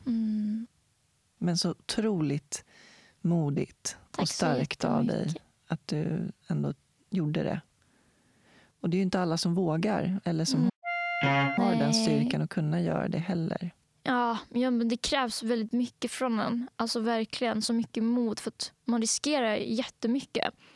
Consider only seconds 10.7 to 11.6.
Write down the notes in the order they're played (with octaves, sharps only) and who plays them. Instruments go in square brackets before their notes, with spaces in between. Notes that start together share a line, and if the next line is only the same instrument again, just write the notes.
[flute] F5
[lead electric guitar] C#3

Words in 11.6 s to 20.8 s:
har den styrkan att kunna göra det heller. Ja, men det krävs väldigt mycket från en. Alltså verkligen så mycket mod för att man riskerar jättemycket.